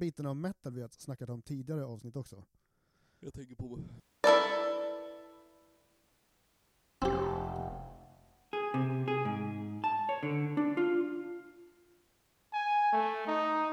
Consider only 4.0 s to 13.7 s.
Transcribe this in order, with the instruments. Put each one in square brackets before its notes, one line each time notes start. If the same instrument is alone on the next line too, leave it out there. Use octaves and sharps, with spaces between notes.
[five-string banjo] E4 A4 B4 D5
[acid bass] F1 [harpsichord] C4 G4
[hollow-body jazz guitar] G#4
C3
G#4
G#2
A5
C#5
D3
D4
F4
[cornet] G#5
A3
D#4